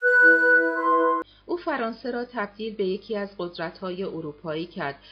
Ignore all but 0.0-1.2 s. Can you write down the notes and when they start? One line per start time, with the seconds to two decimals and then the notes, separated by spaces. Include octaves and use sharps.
0.03 B4 F#6
0.21 E4
0.40 B4
0.58 E4
0.76 B4 C6
0.95 E4